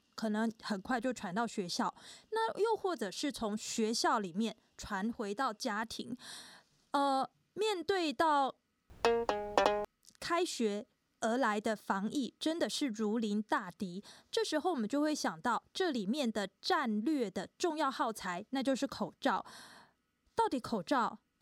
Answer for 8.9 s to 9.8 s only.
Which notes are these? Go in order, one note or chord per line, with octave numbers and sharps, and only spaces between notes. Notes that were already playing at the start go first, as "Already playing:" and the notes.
A#3
G#3
G3
G#3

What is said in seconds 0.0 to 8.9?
可能很快就传到学校，那又或者是从学校里面传回到家庭，呃，面对到